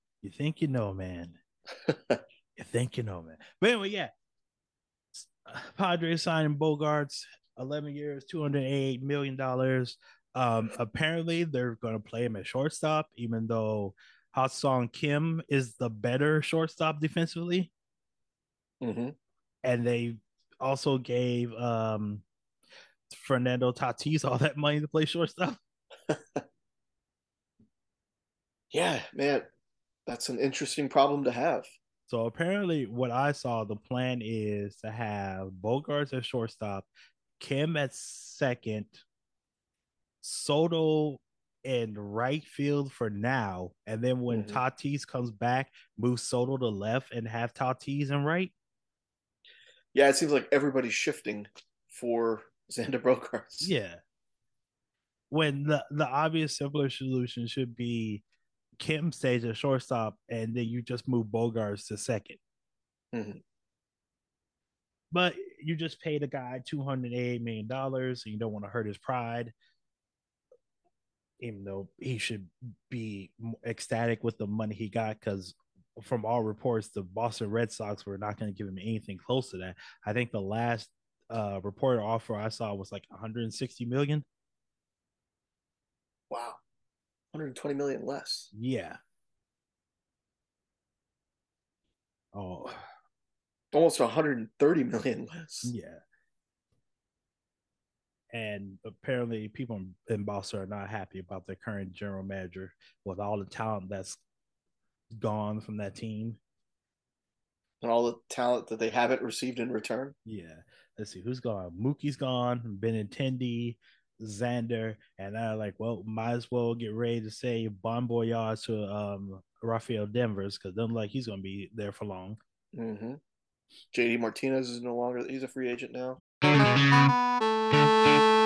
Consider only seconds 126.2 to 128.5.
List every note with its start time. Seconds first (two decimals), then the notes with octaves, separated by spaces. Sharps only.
126.43 D3 F#3
126.54 C#3 A3
126.59 G#3
126.65 B2
126.76 C#3
126.92 B3
127.08 B3
127.40 A3
127.73 D3 A3
128.06 D3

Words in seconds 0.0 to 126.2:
You think you know, man. you think you know, man. But anyway, yeah. Padres signing Bogaerts, 11 years, $208 million. Um, apparently, they're going to play him at shortstop, even though Ha-Seong Kim is the better shortstop defensively. hmm And they also gave um, Fernando Tatis all that money to play shortstop. Yeah, man. That's an interesting problem to have. So apparently, what I saw, the plan is to have Bogaerts at shortstop, Kim at second, Soto in right field for now, and then when Mhm. Tatis comes back, move Soto to left and have Tatis in right. Yeah, it seems like everybody's shifting for Xander Bogaerts. Yeah. When the the obvious simpler solution should be Kim stays at shortstop, and then you just move Bogaerts to 2nd Mhm. But you just paid a guy two hundred eight million dollars, and you don't want to hurt his pride. Even though he should be ecstatic with the money he got, because from all reports, the Boston Red Sox were not going to give him anything close to that. I think the last uh, reported offer I saw was like 160 million. Wow, 120 million less. Yeah. Oh, almost 130 million less. Yeah. And apparently, people in Boston are not happy about their current general manager with all the talent that's gone from that team and all the talent that they haven't received in return. Yeah. Let's see who's gone. Mookie's gone, Benintendi, Xander, and I like, well, might as well get ready to say bon voyage to um Rafael Devers because doesn't like he's gonna be there for long. Mm-hmm. JD Martinez is no longer he's a free agent now.